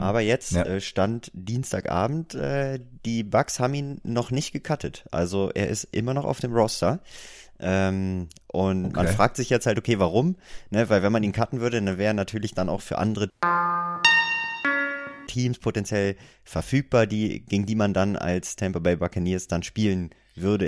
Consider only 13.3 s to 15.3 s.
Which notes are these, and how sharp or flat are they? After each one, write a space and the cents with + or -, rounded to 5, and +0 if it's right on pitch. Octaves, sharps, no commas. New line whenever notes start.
F3 -15
A#5 -25
C#4 +25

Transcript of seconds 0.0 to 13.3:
Aber jetzt ja. äh, stand Dienstagabend, äh, die Bugs haben ihn noch nicht gecuttet. Also er ist immer noch auf dem Roster. Ähm, und okay. man fragt sich jetzt halt, okay, warum? Ne, weil wenn man ihn cutten würde, dann wäre er natürlich dann auch für andere